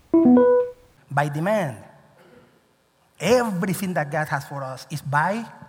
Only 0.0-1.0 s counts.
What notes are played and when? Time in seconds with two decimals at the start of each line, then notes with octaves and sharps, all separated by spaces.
0.14 E4
0.25 B3
0.37 B4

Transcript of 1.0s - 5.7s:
by demand. Everything that God has for us is by